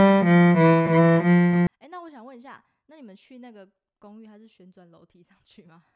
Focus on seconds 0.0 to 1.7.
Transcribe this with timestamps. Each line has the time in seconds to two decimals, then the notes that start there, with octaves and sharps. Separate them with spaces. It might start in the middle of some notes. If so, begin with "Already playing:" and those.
Already playing: G3
0.25 F3
0.58 E3
0.89 E3
1.23 F3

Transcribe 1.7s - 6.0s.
哎，那我想问一下，那你们去那个公寓，它是旋转楼梯上去吗？